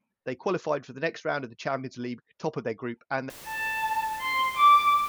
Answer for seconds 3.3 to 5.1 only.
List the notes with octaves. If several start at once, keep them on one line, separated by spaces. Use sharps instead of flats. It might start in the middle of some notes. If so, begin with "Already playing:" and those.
A5
C6
D6